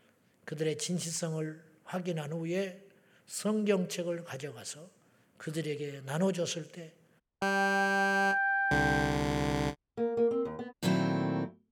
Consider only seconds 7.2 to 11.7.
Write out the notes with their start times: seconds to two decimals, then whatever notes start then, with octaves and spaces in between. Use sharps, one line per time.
7.42 G3 G5
8.71 C2 D3
9.97 A#3
10.17 A#3
10.31 C4
10.45 D#2
10.59 B3
10.83 A#2 D#3 F#3 A3 C4 E4